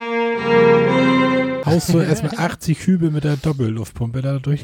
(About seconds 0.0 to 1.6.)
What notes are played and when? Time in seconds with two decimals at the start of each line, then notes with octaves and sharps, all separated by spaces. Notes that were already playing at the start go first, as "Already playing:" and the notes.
Already playing: A#3 A#4
0.34 F2 C#3 G3 A#3 A#4
0.86 C4 C5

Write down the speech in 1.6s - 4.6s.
haust du erstmal 80 Hübe mit der Doppelluftpumpe da durch.